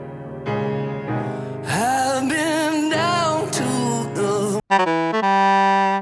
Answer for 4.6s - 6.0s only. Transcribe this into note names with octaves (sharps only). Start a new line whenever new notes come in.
G3
F#3
E3
A3
G3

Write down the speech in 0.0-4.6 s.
I've been down to the